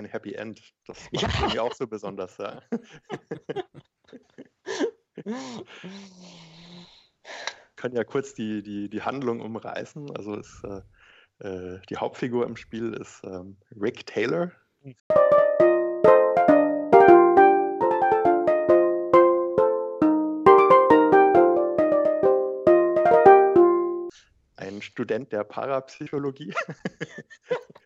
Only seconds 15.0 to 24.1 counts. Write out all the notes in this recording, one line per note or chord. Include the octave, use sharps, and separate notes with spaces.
D#5
C5 D5
D5
D#5
F4 D#5
A4 C5 D#5
F5
D4 D#5
G4 A#4 F5
G5
F4 F5
D4 G4 G5
F4 A4 C5 A#5
A5
G5
A4 A5
D4 F4 F5
D#5
F4 C5 D#5
F4 C5 C6
A4 C5
D#4
G4 A#4 C6
D6
C5 C6
D#4 A#4 A#5
G4 G5
F4 A4 C5 F5
D5
D#4 D#5
D5
D#5
G4 C5
F4 D#5
D#5
F5
A#4 D#5
G4 G5
F4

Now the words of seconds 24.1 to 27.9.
ein Student der Parapsychologie.